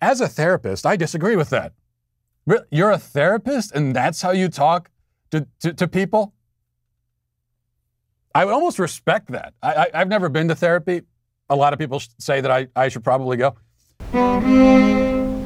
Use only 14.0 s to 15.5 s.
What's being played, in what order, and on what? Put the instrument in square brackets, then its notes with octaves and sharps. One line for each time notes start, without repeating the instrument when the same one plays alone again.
[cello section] G3 B3
G#3 C4